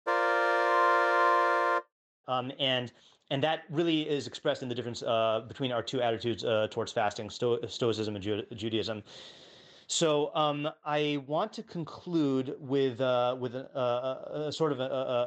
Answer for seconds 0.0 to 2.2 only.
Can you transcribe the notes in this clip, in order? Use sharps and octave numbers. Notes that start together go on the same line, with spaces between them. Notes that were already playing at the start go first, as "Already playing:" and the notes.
F4 A#4 C5 D5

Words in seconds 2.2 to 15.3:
Um, and and that really is expressed in the difference uh, between our two attitudes uh, towards fasting, Sto- Stoicism and Ju- Judaism. So um, I want to conclude with uh, with a, a, a, sort of a,